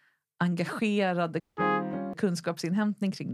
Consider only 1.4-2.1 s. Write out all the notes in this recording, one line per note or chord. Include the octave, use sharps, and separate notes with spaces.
D#3 G3 C4 F4 G#4
G3 C#4 F4